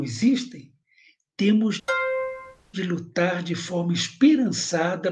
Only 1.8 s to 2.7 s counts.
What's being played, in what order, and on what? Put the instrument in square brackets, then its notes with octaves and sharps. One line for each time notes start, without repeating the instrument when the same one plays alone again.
[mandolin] C5 F6